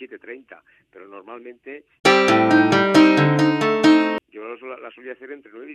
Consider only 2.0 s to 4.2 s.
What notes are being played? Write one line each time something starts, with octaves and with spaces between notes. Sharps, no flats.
G3 C4 G4
A2
D#4
G3
C4 D#4
D3
D#4
A3
C4 D#4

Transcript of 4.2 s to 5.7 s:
yo la, solía hacer entre 9 y